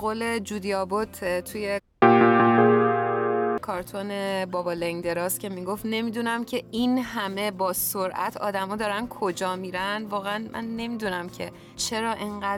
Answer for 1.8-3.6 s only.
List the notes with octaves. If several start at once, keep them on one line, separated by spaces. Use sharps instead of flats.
A#2 G4
A#2
A#2
A#2 G#4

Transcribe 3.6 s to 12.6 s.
کارتون بابا لنگدراس که می‌گفت نمی‌دونم که این همه با سرعت آدما دارن کجا میرن. واقعا من نمی‌دونم که چرا انقدر